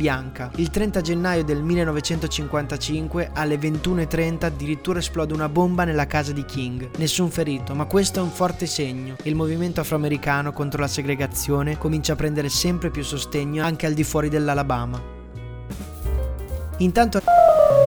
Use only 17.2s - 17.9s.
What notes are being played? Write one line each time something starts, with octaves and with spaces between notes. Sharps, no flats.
F5
E5
D#5
D5
C3 C#5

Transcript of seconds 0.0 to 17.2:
bianca. Il 30 gennaio del 1955 alle 21.30 addirittura esplode una bomba nella casa di King. Nessun ferito, ma questo è un forte segno. Il movimento afroamericano contro la segregazione comincia a prendere sempre più sostegno anche al di fuori dell'Alabama. Intanto